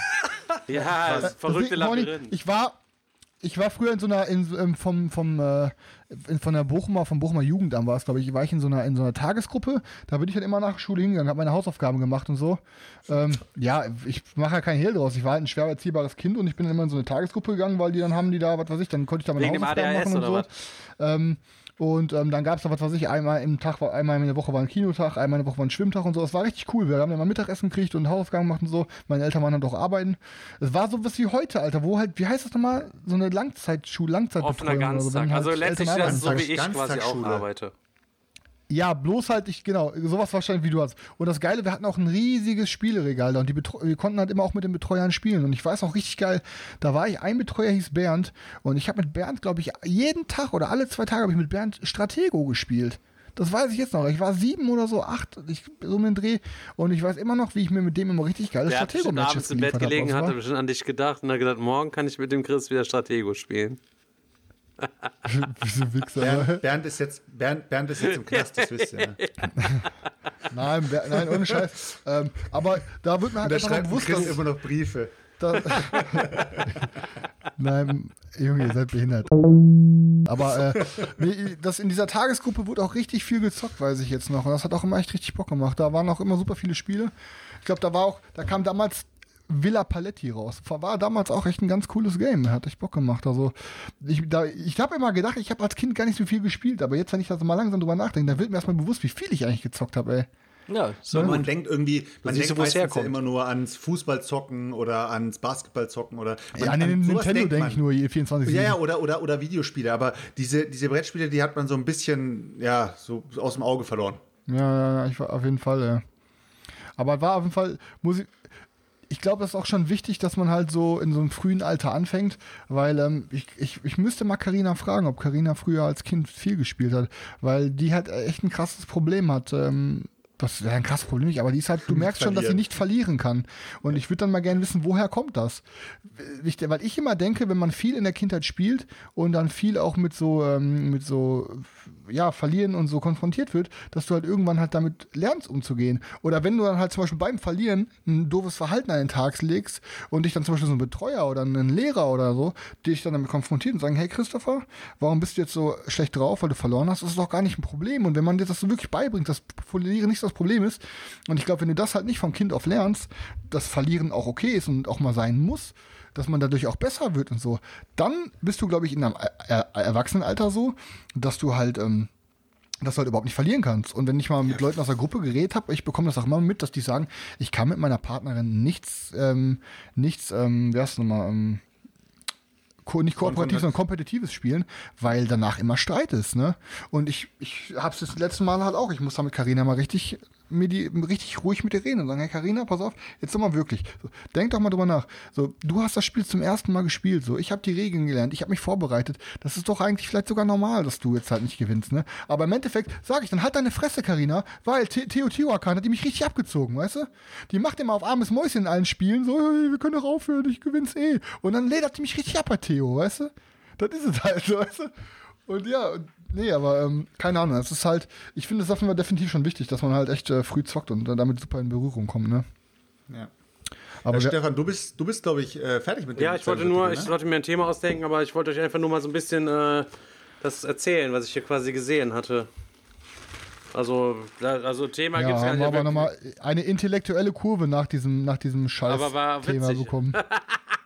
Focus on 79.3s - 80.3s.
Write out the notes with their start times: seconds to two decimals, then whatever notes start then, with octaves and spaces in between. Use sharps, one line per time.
79.32 D#3
79.44 E3